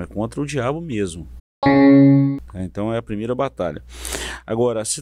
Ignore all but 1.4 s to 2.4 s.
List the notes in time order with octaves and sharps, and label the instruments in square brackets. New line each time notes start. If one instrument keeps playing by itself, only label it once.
[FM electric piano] C#3 C#4